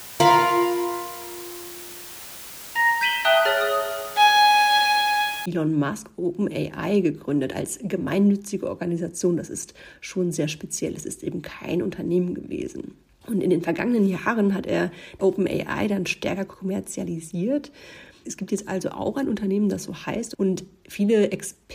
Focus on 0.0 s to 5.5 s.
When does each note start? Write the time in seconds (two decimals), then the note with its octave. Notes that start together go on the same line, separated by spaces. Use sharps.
0.20 F4 A#4 F5 B5
2.75 A#5 A#6
3.01 G6 B6 D#7 E7 F#7 G7
3.25 E5 G5 A5 D#6 F#6 G7
3.45 G#4 C#5 F6 A6
3.61 D#6
4.17 G#5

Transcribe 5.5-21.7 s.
Elon Musk OpenAI gegründet als gemeinnützige Organisation. Das ist schon sehr speziell. Es ist eben kein Unternehmen gewesen. Und in den vergangenen Jahren hat er OpenAI dann stärker kommerzialisiert. Es gibt jetzt also auch ein Unternehmen, das so heißt. Und viele